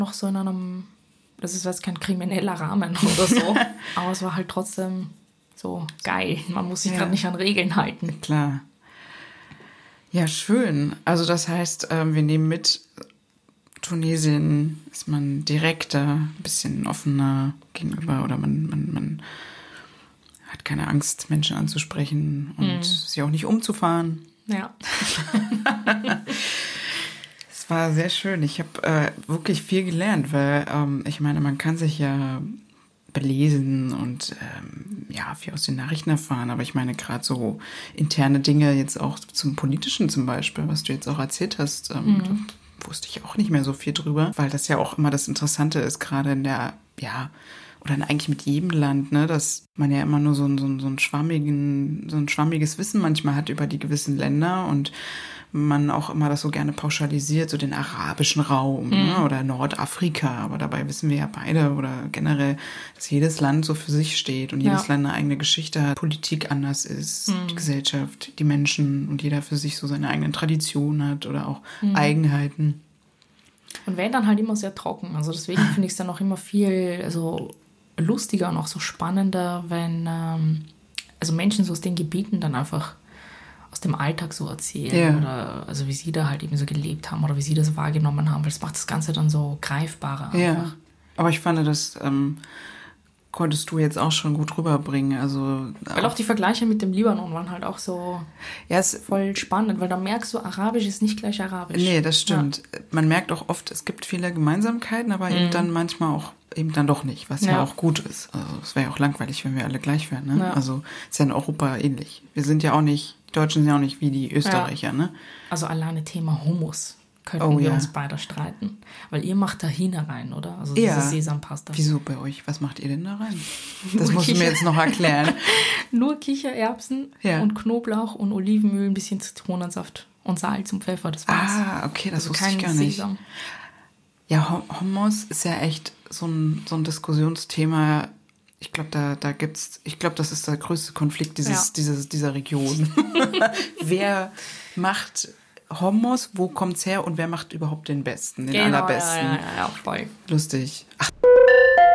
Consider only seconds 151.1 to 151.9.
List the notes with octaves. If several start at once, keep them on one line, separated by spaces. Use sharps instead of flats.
B4
C5
A6
F5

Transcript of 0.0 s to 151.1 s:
noch so in einem, das ist jetzt kein krimineller Rahmen oder so, aber es war halt trotzdem so geil. Man muss sich Ja. gerade nicht an Regeln halten. Klar. Ja, schön. Also das heißt, ähm, wir nehmen mit, Tunesien ist man direkter, ein bisschen offener gegenüber oder man, man, man hat keine Angst, Menschen anzusprechen und sie auch nicht umzufahren. Ja. War sehr schön. Ich habe äh, wirklich viel gelernt, weil ähm, ich meine, man kann sich ja belesen und ähm, ja, viel aus den Nachrichten erfahren, aber ich meine gerade so interne Dinge jetzt auch zum Politischen zum Beispiel, was du jetzt auch erzählt hast, ähm, da wusste ich auch nicht mehr so viel drüber, weil das ja auch immer das Interessante ist, gerade in der, ja, oder eigentlich mit jedem Land, ne, dass man ja immer nur so ein, so ein, so ein schwammigen, so ein schwammiges Wissen manchmal hat über die gewissen Länder und man auch immer das so gerne pauschalisiert, so den arabischen Raum ne, oder Nordafrika. Aber dabei wissen wir ja beide oder generell, dass jedes Land so für sich steht und jedes Ja. Land eine eigene Geschichte hat, Politik anders ist, die Gesellschaft, die Menschen und jeder für sich so seine eigenen Traditionen hat oder auch Eigenheiten. Und wenn dann halt immer sehr trocken. Also deswegen finde ich es dann auch immer viel also lustiger und auch so spannender, wenn ähm, also Menschen so aus den Gebieten dann einfach aus dem Alltag so erzählen Ja. oder also wie sie da halt eben so gelebt haben oder wie sie das wahrgenommen haben, weil es macht das Ganze dann so greifbarer Ja, einfach. aber ich fand, das ähm, konntest du jetzt auch schon gut rüberbringen. Also Weil auch die Vergleiche mit dem Libanon waren halt auch so ja, es, voll spannend, weil da merkst du, Arabisch ist nicht gleich Arabisch. nee, das stimmt. Man merkt auch oft, es gibt viele Gemeinsamkeiten, aber eben dann manchmal auch eben dann doch nicht, was ja, Mhm. Ja. auch gut ist. Also es wäre ja auch langweilig, wenn wir alle gleich wären. Ne? Ja. Also ist ja in Europa ähnlich. Wir sind ja auch nicht, Deutschen sind ja auch nicht wie die Österreicher, ne? Also alleine Thema Hummus könnten Oh, wir ja. uns beide streiten. Weil ihr macht Tahine rein, oder? Also Ja. diese Sesampasta. Wieso bei euch? Was macht ihr denn da rein? Das musst du mir jetzt noch erklären. Nur Kichererbsen Ja. und Knoblauch und Olivenöl, ein bisschen Zitronensaft und Salz und Pfeffer, das war's. Ah, okay, das also wusste ich gar nicht. Sesam. Ja, Hum- Hummus ist ja echt so ein, so ein Diskussionsthema. Ich glaube, da, da gibt's, ich glaube, das ist der größte Konflikt dieses, Ja. dieses, dieser Region. Wer macht Hummus, wo kommt's her und wer macht überhaupt den besten, den Genau, allerbesten? Ja, ja, ja, voll. Lustig. Ach,